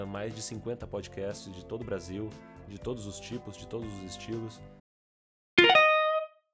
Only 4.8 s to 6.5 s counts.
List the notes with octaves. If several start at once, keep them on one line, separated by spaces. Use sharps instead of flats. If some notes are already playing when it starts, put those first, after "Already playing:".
F4
A#4
F#5
D#5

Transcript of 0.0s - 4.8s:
mais de 50 podcasts de todo o Brasil, de todos os tipos, de todos os estilos,